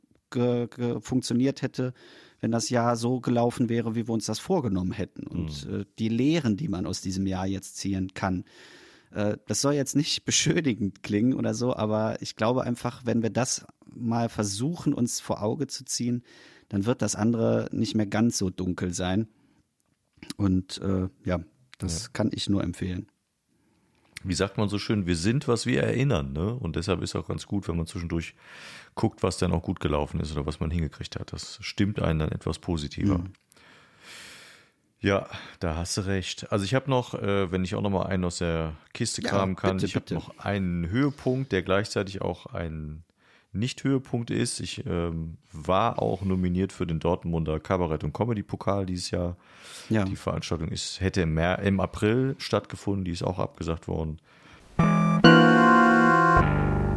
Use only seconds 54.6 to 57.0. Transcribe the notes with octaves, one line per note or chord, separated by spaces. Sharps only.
E3 G#3 D6
E3 A#3 D4 F4 F#4 C5 F6 F#6
G1 D2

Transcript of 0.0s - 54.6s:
ge, ge funktioniert hätte, wenn das Jahr so gelaufen wäre, wie wir uns das vorgenommen hätten. Und äh, die Lehren, die man aus diesem Jahr jetzt ziehen kann. Äh, das soll jetzt nicht beschönigend klingen oder so, aber ich glaube einfach, wenn wir das mal versuchen, uns vor Auge zu ziehen, dann wird das andere nicht mehr ganz so dunkel sein. Und äh, ja, das kann ich nur empfehlen. wie sagt man so schön, wir sind, was wir erinnern, ne? Und deshalb ist auch ganz gut, wenn man zwischendurch guckt, was dann auch gut gelaufen ist oder was man hingekriegt hat. Das stimmt einen dann etwas positiver. Mhm. Ja, da hast du recht. Also ich habe noch, äh, wenn ich auch noch mal einen aus der Kiste Ja, kramen kann, bitte, ich habe noch einen Höhepunkt, der gleichzeitig auch ein Nicht-Höhepunkt ist. Ich ähm, war auch nominiert für den Dortmunder Kabarett- und Comedy-Pokal dieses Jahr. Ja. Die Veranstaltung ist, hätte im, Mer im April stattgefunden, die ist auch abgesagt worden.